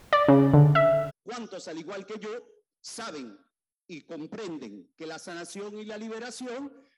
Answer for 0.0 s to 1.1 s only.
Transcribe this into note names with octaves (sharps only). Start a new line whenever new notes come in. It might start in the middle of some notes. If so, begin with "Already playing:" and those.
D5
C#3
D3
E5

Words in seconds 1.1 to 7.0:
¿Cuántos, al igual que yo, saben y comprenden que la sanación y la liberación